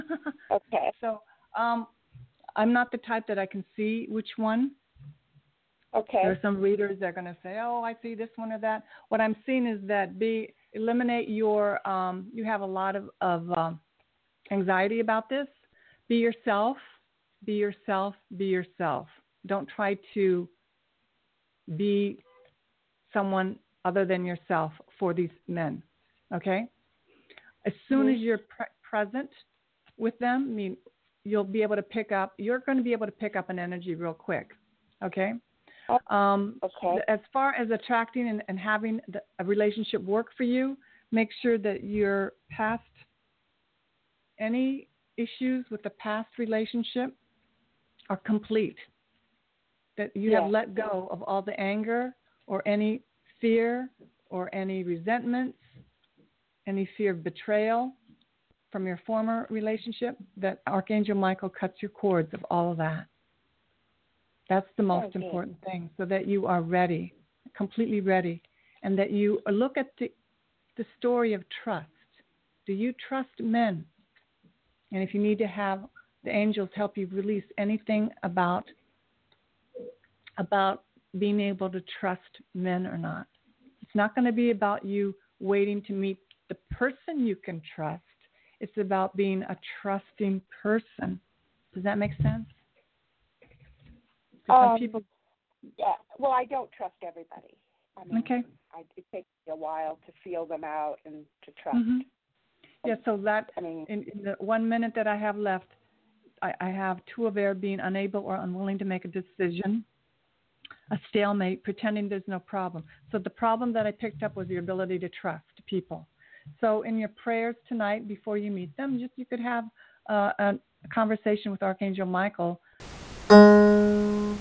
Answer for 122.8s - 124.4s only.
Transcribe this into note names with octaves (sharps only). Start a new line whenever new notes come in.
G#3